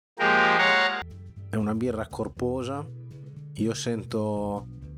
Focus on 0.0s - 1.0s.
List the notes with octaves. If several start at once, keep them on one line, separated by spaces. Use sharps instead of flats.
F3 G#3 A#3 G4 A#4
C#5 F5 F#5 A#5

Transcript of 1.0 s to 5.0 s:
È una birra corposa. Io sento